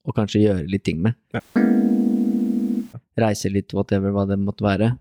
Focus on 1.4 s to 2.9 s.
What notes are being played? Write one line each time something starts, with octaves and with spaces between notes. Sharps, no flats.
G#3 A#3 B3 C#4 E4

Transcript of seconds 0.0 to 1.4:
og kanskje gjøre litt ting med.